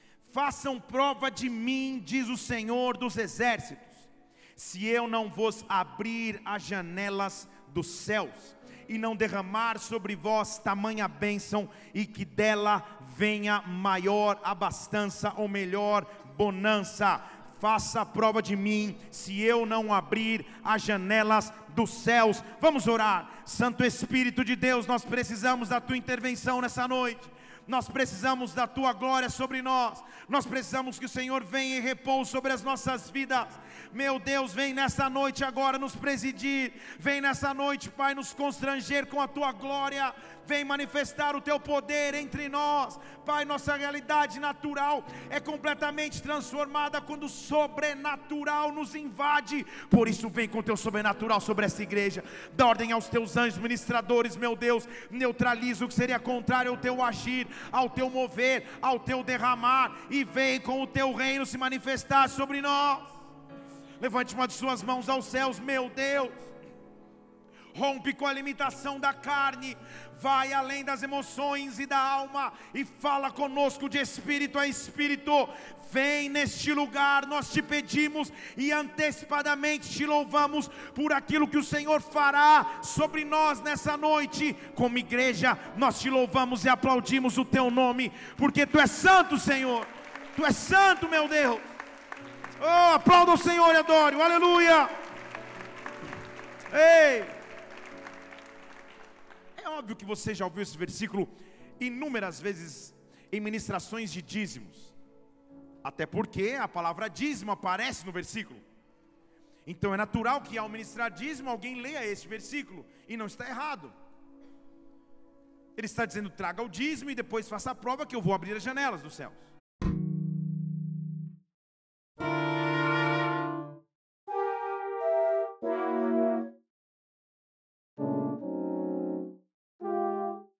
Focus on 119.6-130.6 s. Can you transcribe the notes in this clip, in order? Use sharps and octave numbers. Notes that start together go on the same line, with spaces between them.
D#3 F#3
D3 D4 E4 F4 A#4
G4 A#4 G#5
E5
A#3 E4 F#4 C#5
A#2 C#3 G#3 A3 C#4 D4
F#3 A3 C4 C#4 D#4
G#3 F4 G4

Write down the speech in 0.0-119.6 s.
façam prova de mim, diz o Senhor dos exércitos, se eu não vos abrir as janelas dos céus e não derramar sobre vós tamanha bênção e que dela venha maior abastança ou melhor bonança. Faça prova de mim, se eu não abrir as janelas dos céus. Vamos orar, Santo Espírito de Deus, nós precisamos da tua intervenção nessa noite nós precisamos da tua glória sobre nós, nós precisamos que o Senhor venha e repouse sobre as nossas vidas. Meu Deus, vem nessa noite agora nos presidir, vem nessa noite, Pai, nos constranger com a tua glória, vem manifestar o teu poder entre nós, Pai. Nossa realidade natural é completamente transformada quando o sobrenatural nos invade, por isso, vem com o teu sobrenatural sobre essa igreja, dá ordem aos teus anjos ministradores, meu Deus, neutraliza o que seria contrário ao teu agir ao teu mover, ao teu derramar, e vem com o teu reino se manifestar sobre nós. Levante uma de suas mãos aos céus, meu Deus rompe com a limitação da carne, vai além das emoções e da alma e fala conosco de espírito a espírito. Vem neste lugar, nós te pedimos e antecipadamente te louvamos por aquilo que o Senhor fará sobre nós nessa noite. Como igreja, nós te louvamos e aplaudimos o teu nome, porque tu és santo, Senhor. Tu és santo, meu Deus. Oh, aplauda o Senhor e adore. Aleluia. Ei. É óbvio que você já ouviu esse versículo inúmeras vezes em ministrações de dízimos. Até porque a palavra dízimo aparece no versículo. Então é natural que ao ministrar dízimo alguém leia esse versículo e não está errado. Ele está dizendo: traga o dízimo e depois faça a prova que eu vou abrir as janelas dos céus.